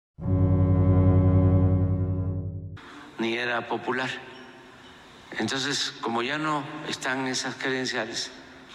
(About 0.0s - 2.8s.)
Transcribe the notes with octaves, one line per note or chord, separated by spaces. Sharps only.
G#1 F#2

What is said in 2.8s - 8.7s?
ni era popular. Entonces, como ya no están esas credenciales,